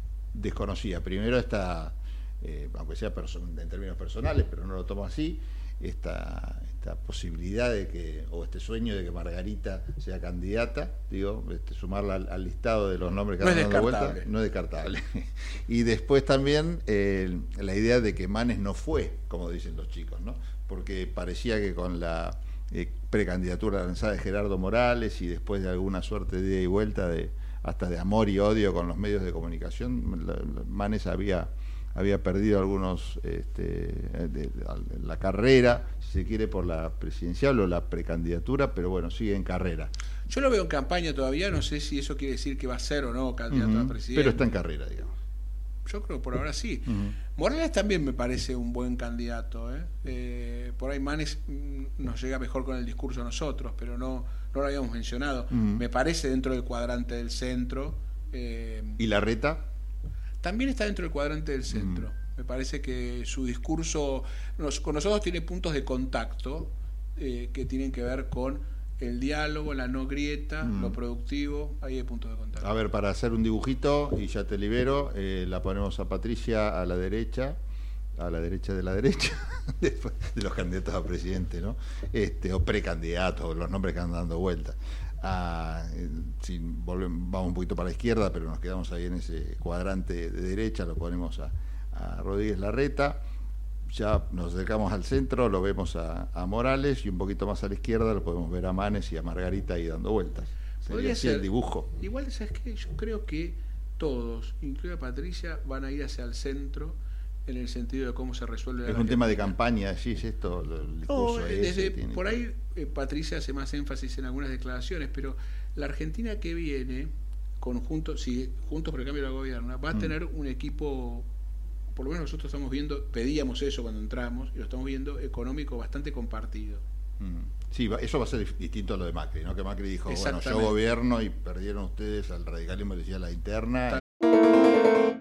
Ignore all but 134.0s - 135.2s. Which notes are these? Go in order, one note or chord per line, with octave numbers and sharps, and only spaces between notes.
A#3 E4
A3
A#3
C4
A#3
A3
A3
C4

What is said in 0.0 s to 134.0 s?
desconocía. Primero esta, eh, aunque sea en términos personales, pero no lo tomo así, esta, esta posibilidad de que, o este sueño de que Margarita sea candidata, digo, este, sumarla al, listado de los nombres que no han dado vuelta, no es descartable. y después también eh, la idea de que Manes no fue, como dicen los chicos, ¿no? porque parecía que con la eh, precandidatura lanzada de Gerardo Morales y después de alguna suerte de ida y vuelta de hasta de amor y odio con los medios de comunicación. Manes había, había perdido algunos, este, de, la carrera, si se quiere, por la presidencial o la precandidatura, pero bueno, sigue en carrera. Yo lo veo en campaña todavía, no sé si eso quiere decir que va a ser o no candidato a presidente. Pero está en carrera, digamos. Yo creo que por ahora sí. Morales también me parece un buen candidato. ¿eh? Eh, por ahí Manes mm, nos llega mejor con el discurso a nosotros, pero no, no lo habíamos mencionado. Me parece dentro del cuadrante del centro. Eh, ¿Y la reta? También está dentro del cuadrante del centro. Me parece que su discurso con nosotros tiene puntos de contacto que tienen que ver con el diálogo, la no grieta, lo mm. productivo, ahí hay puntos de contacto. A ver, para hacer un dibujito, y ya te libero, eh, la ponemos a Patricia a la derecha, a la derecha de la derecha, de los candidatos a presidente, ¿no? Este, o precandidatos, los nombres que andan dando vueltas. Ah, eh, si volvemos, vamos un poquito para la izquierda, pero nos quedamos ahí en ese cuadrante de derecha, lo ponemos a, a Rodríguez Larreta ya nos acercamos al centro, lo vemos a, Morales y un poquito más a la izquierda lo podemos ver a Manes y a Margarita ahí dando vueltas. Podría ser el dibujo. Igual, ¿sabes qué? Yo creo que todos, incluida Patricia, van a ir hacia el centro en el sentido de cómo se resuelve Es un tema de campaña, sí, es esto, el discurso desde, Por ahí eh, Patricia hace más énfasis en algunas declaraciones, pero la Argentina que viene, conjunto, si juntos por el cambio de la gobierna, va a mm. tener un equipo por lo menos nosotros estamos viendo, pedíamos eso cuando entramos, y lo estamos viendo económico bastante compartido. Mm. Sí, eso va a ser distinto a lo de Macri, ¿no? Que Macri dijo, bueno, yo gobierno y perdieron ustedes al radicalismo, decía la interna, Tal